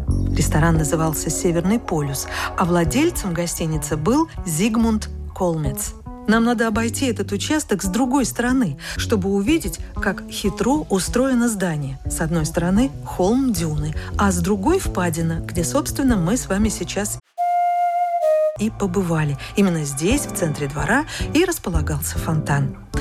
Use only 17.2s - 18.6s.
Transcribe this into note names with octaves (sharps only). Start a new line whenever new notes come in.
F5
D#5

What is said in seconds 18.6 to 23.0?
и побывали. Именно здесь, в центре двора, и располагался фонтан.